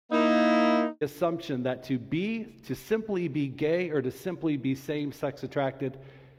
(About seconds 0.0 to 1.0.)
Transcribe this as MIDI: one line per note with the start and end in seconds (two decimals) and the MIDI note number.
0.12 0.85 58
0.12 0.85 63
0.12 0.85 64